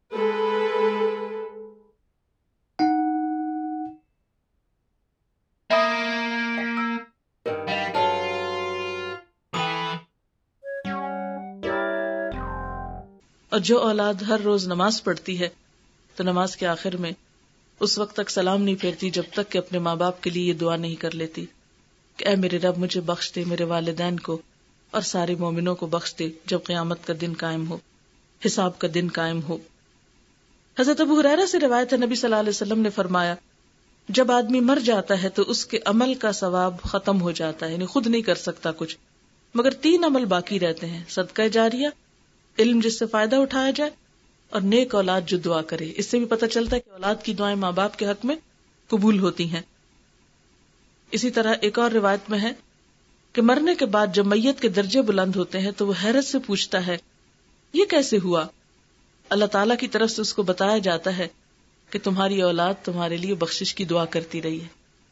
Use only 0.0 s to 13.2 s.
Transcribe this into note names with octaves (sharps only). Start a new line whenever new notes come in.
G#3 A4 B4
D#4 F#5
A#3 E5 B5 D#6
F5
E6
G2 D#3 A#4
G3 D#5 F5
G2 F#3 F4 A4 A5
E3 A4 B4 G5 B5 D#6
C#5
G3 C#4 F#5
E4 G4 A#4 C#5 D5
F1 C4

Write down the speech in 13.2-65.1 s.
اور جو اولاد ہر روز نماز پڑھتی ہے تو نماز کے آخر میں اس وقت تک سلام نہیں پھیرتی جب تک کہ اپنے ماں باپ کے لیے یہ دعا نہیں کر لیتی کہ اے میرے رب مجھے بخش دے، میرے والدین کو اور سارے مومنوں کو بخش دے جب قیامت کا دن قائم ہو، حساب کا دن قائم ہو۔ حضرت ابو حرارہ سے روایت ہے، نبی صلی اللہ علیہ وسلم نے فرمایا، جب آدمی مر جاتا ہے تو اس کے عمل کا ثواب ختم ہو جاتا ہے یعنی خود نہیں کر سکتا کچھ۔ مگر تین عمل باقی رہتے ہیں، صدقہ جاریہ، علم جس سے فائدہ اٹھایا جائے اور نیک اولاد جو دعا کرے۔ اس سے بھی پتہ چلتا ہے کہ اولاد کی دعائیں ماں باپ کے حق میں قبول ہوتی ہیں۔ اسی طرح ایک اور روایت میں ہے کہ مرنے کے بعد جب میت کے درجے بلند ہوتے ہیں تو وہ حیرت سے پوچھتا ہے، یہ کیسے ہوا؟ اللہ تعالی کی طرف سے اس کو بتایا جاتا ہے کہ تمہاری اولاد تمہارے لیے بخشش کی دعا کرتی رہی ہے۔